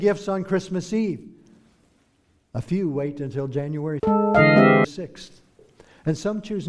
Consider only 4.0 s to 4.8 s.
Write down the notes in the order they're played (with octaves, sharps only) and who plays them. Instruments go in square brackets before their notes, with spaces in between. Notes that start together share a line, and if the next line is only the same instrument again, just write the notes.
[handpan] G#3 A4
D3 E3 D#5 F5
G#3 C4 G4 E5